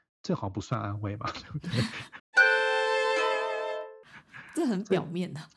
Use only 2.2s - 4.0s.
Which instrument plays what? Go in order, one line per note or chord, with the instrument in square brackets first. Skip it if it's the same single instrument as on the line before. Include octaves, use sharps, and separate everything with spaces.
[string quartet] A4 C5 A5 [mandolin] G5 F#6
[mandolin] E4 D#5